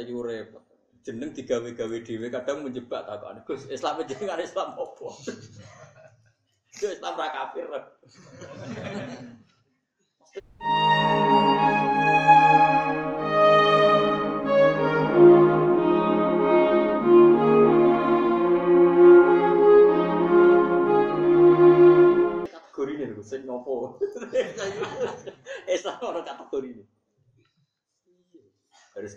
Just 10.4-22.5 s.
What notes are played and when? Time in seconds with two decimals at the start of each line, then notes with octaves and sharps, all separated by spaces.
10.63 D#3 G#3 C#4 A#5
11.27 A#5
11.59 G#5
11.91 D#3 C#4 G#5
13.19 D#3 G#3 C#4 D#5
14.46 D#3 G#3 C#4 C#5
14.79 A#4
15.11 F4
15.74 F3 G#3 C#4 D#4
16.39 D#4
17.02 D#3 A#3 C#4 F4
17.34 G#4
17.67 F4
18.30 F3 C#4
18.94 F4
19.26 G#4
19.58 F3 G#3 C#4 G#4
19.89 D#4
20.22 F4
20.86 D#3 C#4 G#4
21.18 F4
22.13 F3 G#3